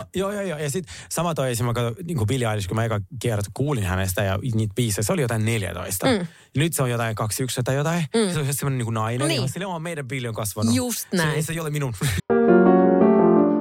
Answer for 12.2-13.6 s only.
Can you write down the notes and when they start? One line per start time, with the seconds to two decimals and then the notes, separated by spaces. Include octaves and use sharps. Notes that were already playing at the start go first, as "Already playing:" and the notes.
12.30 A#3 G4
12.48 F#3 F4
12.66 C#4 F#4
12.84 G#3
13.01 A3 G4
13.19 F3
13.36 D4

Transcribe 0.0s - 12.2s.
Niin, joo, joo, joo. Ja sitten sama toi esimerkiksi, mä katsoin, niin kuin Billie Eilish, kun mä eka kerta kuulin hänestä ja niitä biisejä, se oli jotain 14. Mm. Ja nyt se on jotain 21 tai jotain. Mm. Se on semmoinen niin kuin nainen. Niin. Niin. Sille on meidän Billie on kasvanut. Just Se, näin. ei se ei ole minun.